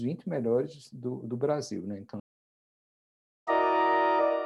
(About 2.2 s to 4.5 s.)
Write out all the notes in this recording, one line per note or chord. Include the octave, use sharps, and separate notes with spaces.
E4 F#4 A#4 D5 D#5 A#5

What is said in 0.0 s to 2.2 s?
20 melhores do, do Brasil, né? Então,